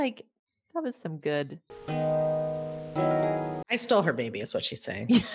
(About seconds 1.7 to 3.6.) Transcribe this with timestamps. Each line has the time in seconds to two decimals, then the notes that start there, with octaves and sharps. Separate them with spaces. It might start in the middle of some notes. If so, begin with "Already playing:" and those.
Already playing: G#4 A#4
1.88 D#3 G#3 B3 D#4
2.96 D#3 F#3 B3 E4
3.11 A#4
3.23 G#4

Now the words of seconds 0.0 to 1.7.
like that was some good.